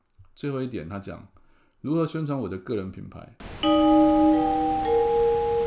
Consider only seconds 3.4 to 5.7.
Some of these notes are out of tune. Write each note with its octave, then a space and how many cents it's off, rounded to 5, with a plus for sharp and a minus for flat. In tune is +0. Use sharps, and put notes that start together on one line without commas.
D#4 +0 D5 +0 G#5 -15
B4 -25 G5 +0
A#4 +0 G#5 +0